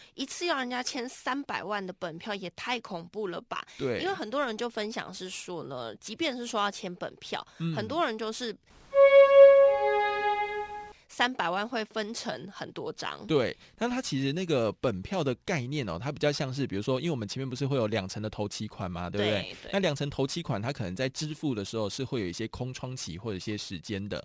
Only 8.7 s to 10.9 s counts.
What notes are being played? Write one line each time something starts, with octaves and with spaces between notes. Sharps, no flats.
C#5
G#4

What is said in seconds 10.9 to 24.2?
三百万会分成很多张。对，但它其实那个本票的概念哦，它比较像是，比如说，因为我们前面不是会有两层的头期款嘛，对不对？对对那两层头期款，它可能在支付的时候是会有一些空窗期或者一些时间的。